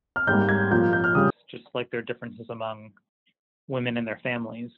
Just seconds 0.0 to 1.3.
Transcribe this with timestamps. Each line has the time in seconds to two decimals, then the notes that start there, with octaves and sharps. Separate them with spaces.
0.16 F6
0.27 G#2 G3 A#3 G6
0.49 G#6
0.71 A#2 F3 A#3 G6
0.93 G6
1.04 F6
1.15 C#3 G3 D#6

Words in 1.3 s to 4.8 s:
just like there are differences among women and their families.